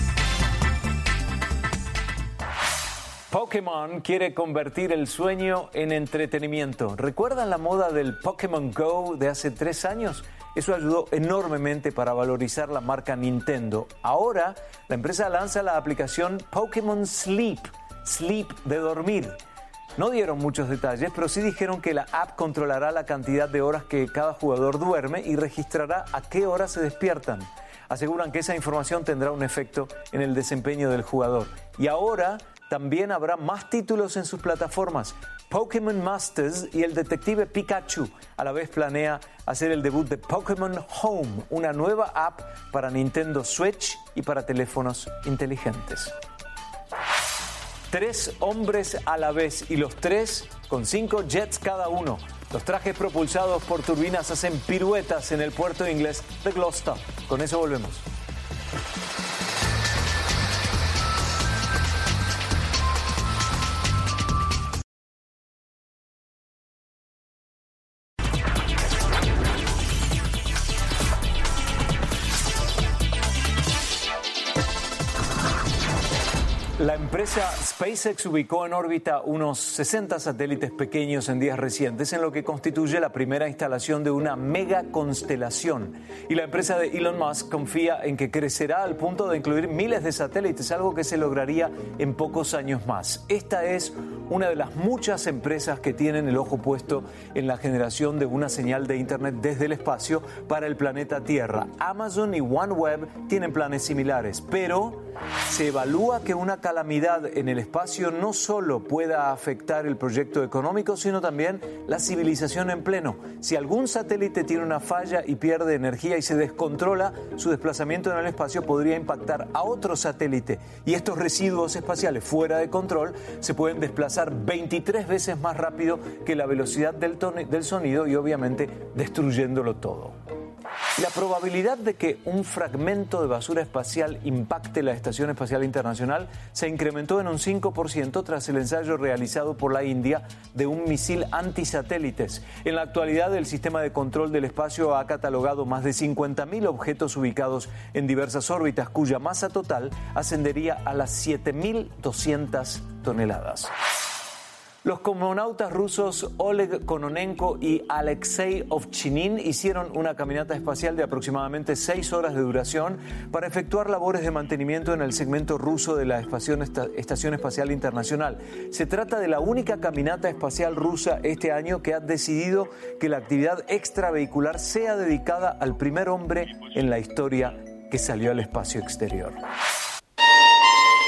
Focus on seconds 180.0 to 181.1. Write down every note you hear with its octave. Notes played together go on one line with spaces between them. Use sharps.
A#5
C6